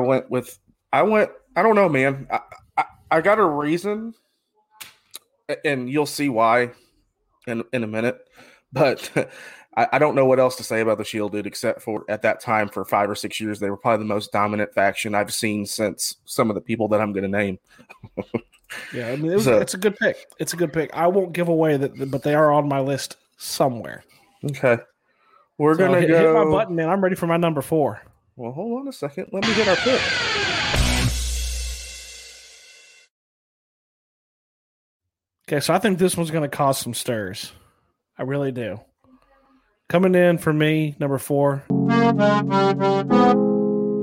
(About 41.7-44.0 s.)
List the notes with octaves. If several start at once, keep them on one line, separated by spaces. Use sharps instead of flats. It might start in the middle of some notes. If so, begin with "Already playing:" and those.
Already playing: C#3 F#3 A3
A#3
G#3
G3
G3
E3 G#3 B3 C4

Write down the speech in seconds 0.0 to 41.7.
went with I went I don't know, man. I, I, I got a reason, and you'll see why in in a minute. But I, I don't know what else to say about the Shield, dude. Except for at that time, for five or six years, they were probably the most dominant faction I've seen since some of the people that I'm going to name. Yeah, I mean, it was, So- it's a good pick. It's a good pick. I won't give away that, but they are on my list somewhere. Okay, we're So gonna hit, go. hit my button, man. I'm ready for my number four. Well, hold on a second. Let me get our pick. Okay, so I think this one's going to cause some stirs. I really do. Coming in for me, number four